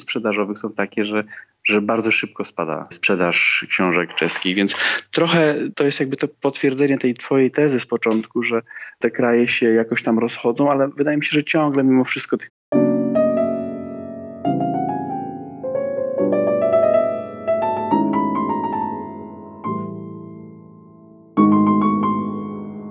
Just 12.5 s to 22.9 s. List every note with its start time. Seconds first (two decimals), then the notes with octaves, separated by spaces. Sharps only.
12.72 C#3 F#3 A#3 D4 D5
13.15 D#5
13.37 E5
14.45 C#3 E3 G3 C4 F5
14.60 F5
14.74 F#5
14.88 G#5
15.10 G5
15.63 C5
15.75 C#5
15.97 C5
16.18 B2 G3 B3 D4 F4 C#5
16.32 D5
16.47 D5
16.61 E5
16.72 E5
16.83 D#5
16.94 E5
17.48 E5
17.62 A5
17.76 A5
17.91 D#3 G#3 C#4 E4 A#5
18.13 B5
18.35 C6
18.49 A#5
18.63 A#5
18.73 A5
18.81 A#5
19.64 A2 E3 G3 C6
21.37 G#2 D#3 G#3 C#6
21.52 C6
21.66 C6
21.81 C#6
22.03 C6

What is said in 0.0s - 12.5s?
sprzedażowych są takie, że, że bardzo szybko spada sprzedaż książek czeskich, więc trochę to jest jakby to potwierdzenie tej twojej tezy z początku, że te kraje się jakoś tam rozchodzą, ale wydaje mi się, że ciągle mimo wszystko tych